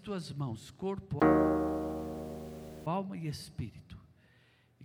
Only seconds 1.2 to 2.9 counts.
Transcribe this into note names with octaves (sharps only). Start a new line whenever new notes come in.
D#2 D#3 F#3